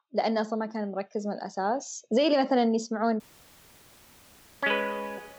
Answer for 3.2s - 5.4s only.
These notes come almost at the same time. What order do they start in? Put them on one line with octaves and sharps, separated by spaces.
C#4 G#3 B4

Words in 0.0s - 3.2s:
لأنه أصلا ما كان مركز من الأساس. زي اللي مثلا يسمعون